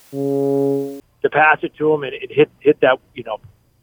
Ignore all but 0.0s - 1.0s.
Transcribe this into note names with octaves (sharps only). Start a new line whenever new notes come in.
C#3